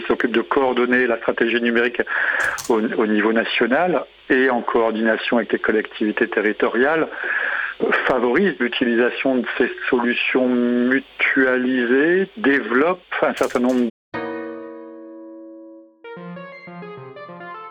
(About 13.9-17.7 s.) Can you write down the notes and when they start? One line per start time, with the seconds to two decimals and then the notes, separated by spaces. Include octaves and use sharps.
14.14 A#3 B3 D#4 E4 C#5
16.04 A#4
16.17 F3
16.36 C#5
16.52 C7
16.67 F3
16.82 G#4
16.97 C3
17.16 D5
17.29 F3
17.40 F4
17.54 A4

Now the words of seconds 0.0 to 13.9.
s'occupent de coordonner la stratégie numérique au, au, niveau national et en coordination avec les collectivités territoriales, favorise l'utilisation de ces solutions mutualisées, développe un certain nombre